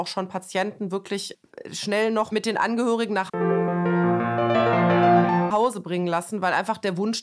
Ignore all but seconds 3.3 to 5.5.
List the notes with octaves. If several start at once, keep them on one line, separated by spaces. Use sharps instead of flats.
F3 A4
G4
F3 A4
F3
F3 A#4
A#2
A#2
A#2 D5
D5
A#2 E5
A#4
F3 C5
A#2 D5
F5
F3
G5
F3 A5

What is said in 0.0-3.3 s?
auch schon Patienten wirklich schnell noch mit den Angehörigen nach